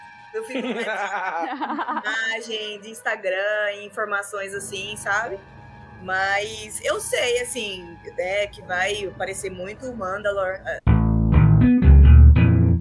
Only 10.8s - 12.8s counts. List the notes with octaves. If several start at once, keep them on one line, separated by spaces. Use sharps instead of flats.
A1
A1 D#3
B3
C#2 F#3
D2 A#2
F2 A#2 E3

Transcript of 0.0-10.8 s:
Eu fico no hype de imagem, de Instagram, informações assim, sabe? Mas eu sei, assim, né, que vai aparecer muito o Mandalor